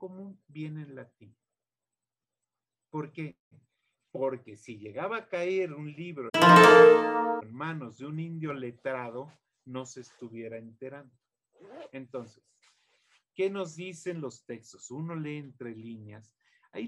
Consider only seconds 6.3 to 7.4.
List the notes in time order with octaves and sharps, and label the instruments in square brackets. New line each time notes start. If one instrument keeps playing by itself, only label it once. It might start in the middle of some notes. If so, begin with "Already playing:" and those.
[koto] E4
F3
D#4
A4
A#3